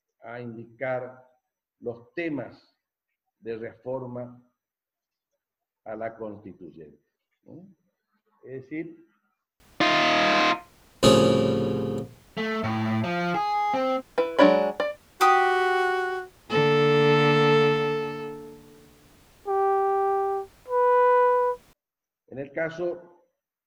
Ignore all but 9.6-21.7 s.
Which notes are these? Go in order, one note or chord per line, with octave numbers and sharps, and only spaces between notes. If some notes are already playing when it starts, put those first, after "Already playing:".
D#4 F4
C2 A2 C#3 F3 C#4 G#4
A3
A2
F3
G#4
C4
E4 B4
F#3 G#3 D4 C#5 B5
D5
F#4 G4 D#6
D3 A#3 A4
G4
B4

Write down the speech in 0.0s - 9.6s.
a indicar los temas de reforma a la constituyente. Es decir,